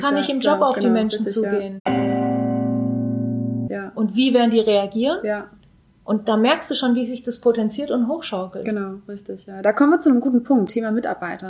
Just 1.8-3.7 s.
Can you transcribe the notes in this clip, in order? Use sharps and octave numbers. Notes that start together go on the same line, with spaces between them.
A#2 G#3 C4 G4 D5 F#5